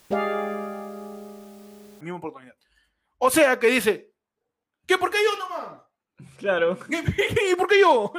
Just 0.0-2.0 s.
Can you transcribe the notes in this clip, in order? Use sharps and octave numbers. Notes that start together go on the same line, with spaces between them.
G#3 G4 G#4 D5 D#5 F5